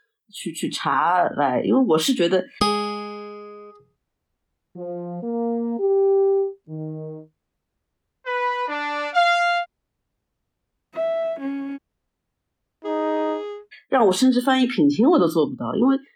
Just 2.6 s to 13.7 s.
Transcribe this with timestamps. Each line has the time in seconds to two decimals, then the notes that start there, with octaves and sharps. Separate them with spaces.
2.61 G#3 G#4
4.76 F3
5.23 A#3
5.79 G4
6.68 D#3
8.26 B4
8.68 D4
9.13 F5
10.94 E5
11.40 C#4
12.85 D#4 G#4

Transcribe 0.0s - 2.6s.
去去查来，因为我是觉得